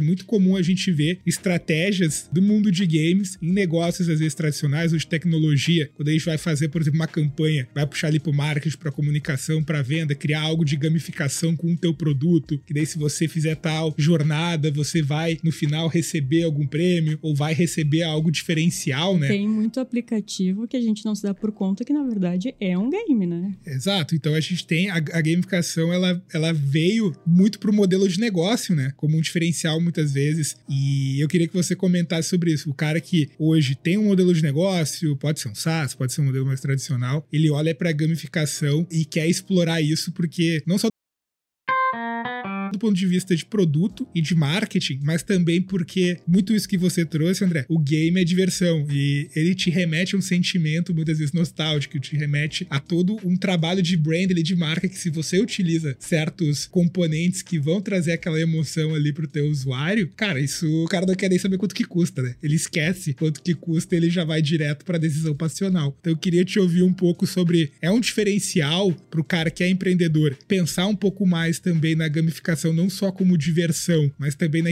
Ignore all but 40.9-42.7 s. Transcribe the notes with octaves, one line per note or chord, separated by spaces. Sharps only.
C5
A#3
B3
G3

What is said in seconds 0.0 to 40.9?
muito comum a gente ver estratégias do mundo de games em negócios às vezes tradicionais ou de tecnologia, quando a gente vai fazer, por exemplo, uma campanha, vai puxar ali pro marketing, para comunicação, para venda, criar algo de gamificação com o teu produto, que daí se você fizer tal jornada, você vai no final receber algum prêmio ou vai receber algo diferencial, né? Tem muito aplicativo que a gente não se dá por conta que na verdade é um game, né? Exato. Então a gente tem a, a gamificação, ela, ela veio muito pro modelo de negócio, né? Como um diferencial muitas vezes. E eu queria que você comentasse sobre isso. O cara que hoje tem um modelo de negócio, pode ser um SaaS, pode ser um modelo mais tradicional, ele olha para gamificação e quer explorar isso porque não só